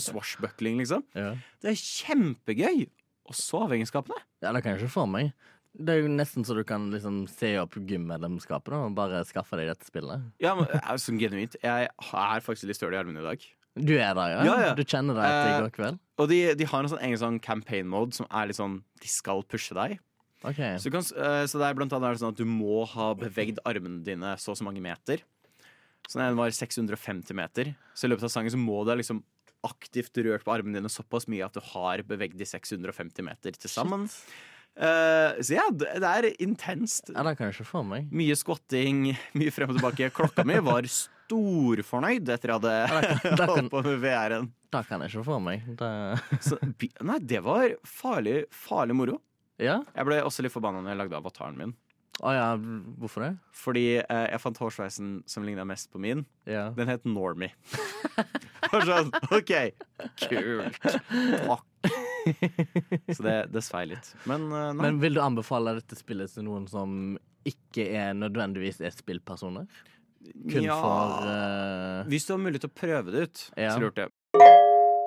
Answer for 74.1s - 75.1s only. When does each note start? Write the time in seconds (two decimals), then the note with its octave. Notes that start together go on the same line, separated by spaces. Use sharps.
74.34 G#4
74.40 F5
74.45 D5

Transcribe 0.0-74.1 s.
swashbuckling, liksom. Ja. Det er kjempegøy! Og så avhengighetsskapene. ja, det kan jeg ikke få meg. Det er jo nesten så du kan liksom se opp gymmedlemskapet og bare skaffe deg dette spillet. Ja, men eh, sånn genuint. Jeg er faktisk litt støl i armene i dag. Du er der, ja? Ja, ja. Du kjenner deg etter i Eh, går kveld? Og de, de har en sånn egen sånn campaign mode som er litt sånn De skal pushe deg. Okay. Så, du kan, eh, så det er blant annet det sånn at du må ha bevegd armene dine så og så mange meter. Så den var 650 meter. Så i løpet av sangen så må du ha liksom aktivt rørt på armene dine såpass mye at du har bevegd de 650 meter til sammen. Uh, så ja, det, er intenst. Ja, det kan jeg ikke få meg. Mye squatting, mye frem og tilbake. Klokka mi var storfornøyd etter jeg hadde kan- holdt på med VR-en. Det kan jeg ikke få meg. Det... Så, nei, det var farlig, farlig moro. Ja? Jeg ble også litt forbanna når jeg lagde avataren min. Å ja, hvorfor det? Fordi eh, jeg fant hårsveisen som ligna mest på min. Ja. Den het Normie. Og sånn, OK, kult. Takk. Så det, det svei litt. Men eh, nei. Men vil du anbefale dette spillet til noen som ikke er nødvendigvis er spillpersoner? Kun Ja. for eh, Hvis du har mulighet til å prøve det ut, Ja. så lurt det.